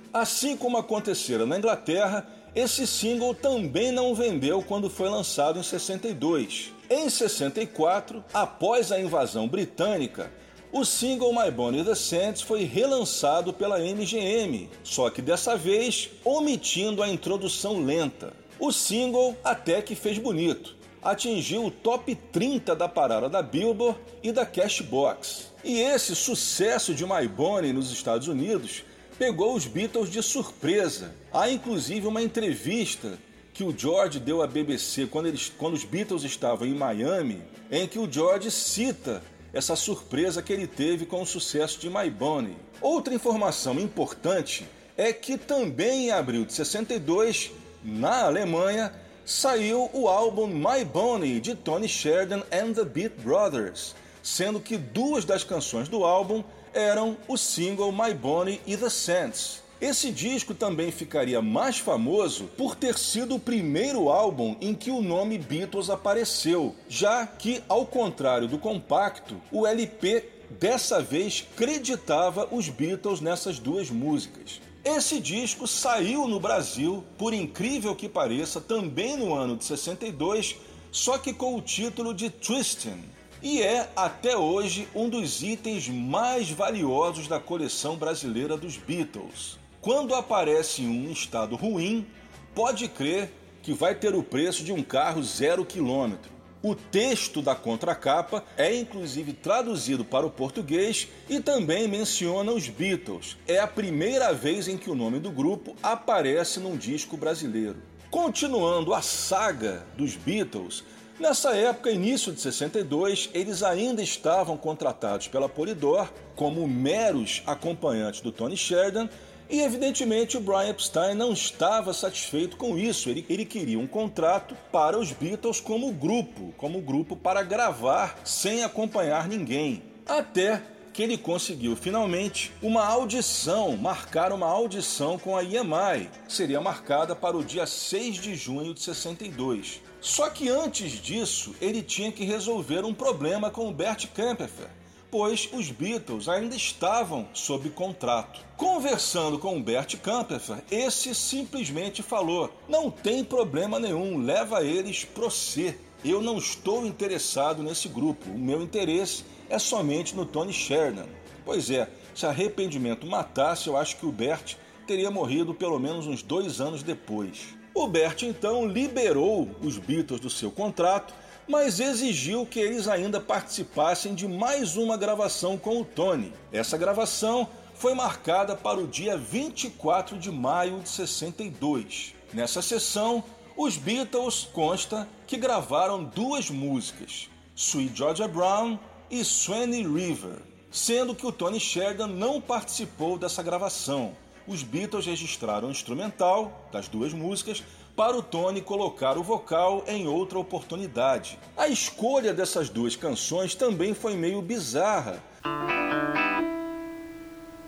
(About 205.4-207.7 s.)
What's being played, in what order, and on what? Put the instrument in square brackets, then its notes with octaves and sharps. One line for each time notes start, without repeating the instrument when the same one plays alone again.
[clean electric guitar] D3 [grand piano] E4
[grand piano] F4
[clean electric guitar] G3 B3 E4
[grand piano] D4
[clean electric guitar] D3 [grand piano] D#4
[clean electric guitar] G3 B3 E4
[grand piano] E4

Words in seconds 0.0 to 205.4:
Assim como acontecera na Inglaterra, esse single também não vendeu quando foi lançado em 62. Em 64, após a invasão britânica, o single My Bonnie the Saints foi relançado pela MGM, só que dessa vez omitindo a introdução lenta. O single até que fez bonito, atingiu o top 30 da parada da Billboard e da Cashbox. E esse sucesso de My Bonnie nos Estados Unidos pegou os Beatles de surpresa. Há inclusive uma entrevista que o George deu à BBC quando, eles, quando os Beatles estavam em Miami, em que o George cita essa surpresa que ele teve com o sucesso de My Bonnie. Outra informação importante é que também em abril de 62 na Alemanha, saiu o álbum My Bonnie de Tony Sheridan and the Beat Brothers, sendo que duas das canções do álbum eram o single My Bonnie e The Saints. Esse disco também ficaria mais famoso por ter sido o primeiro álbum em que o nome Beatles apareceu, já que, ao contrário do compacto, o LP dessa vez creditava os Beatles nessas duas músicas. Esse disco saiu no Brasil, por incrível que pareça, também no ano de 62, só que com o título de Twistin', e é até hoje um dos itens mais valiosos da coleção brasileira dos Beatles. Quando aparece em um estado ruim, pode crer que vai ter o preço de um carro zero quilômetro. O texto da contracapa é inclusive traduzido para o português e também menciona os Beatles. É a primeira vez em que o nome do grupo aparece num disco brasileiro. Continuando a saga dos Beatles, Nessa época, início de 62, eles ainda estavam contratados pela Polydor como meros acompanhantes do Tony Sheridan e evidentemente o Brian Epstein não estava satisfeito com isso. Ele, ele queria um contrato para os Beatles como grupo, como grupo para gravar sem acompanhar ninguém. Até que ele conseguiu finalmente uma audição, marcar uma audição com a EMI, que seria marcada para o dia 6 de junho de 62. Só que antes disso, ele tinha que resolver um problema com o Bert Kempfer pois os Beatles ainda estavam sob contrato. Conversando com Bert Kampfer, esse simplesmente falou: Não tem problema nenhum, leva eles pro C. Eu não estou interessado nesse grupo, o meu interesse é somente no Tony Sheridan. Pois é, se arrependimento matasse, eu acho que o Bert teria morrido pelo menos uns dois anos depois. O Bert então liberou os Beatles do seu contrato mas exigiu que eles ainda participassem de mais uma gravação com o Tony. Essa gravação foi marcada para o dia 24 de maio de 62. Nessa sessão, os Beatles consta que gravaram duas músicas. Sweet Georgia Brown e Swanee River, sendo que o Tony Sheridan não participou dessa gravação. Os Beatles registraram o instrumental das duas músicas para o Tony colocar o vocal em outra oportunidade. A escolha dessas duas canções também foi meio bizarra,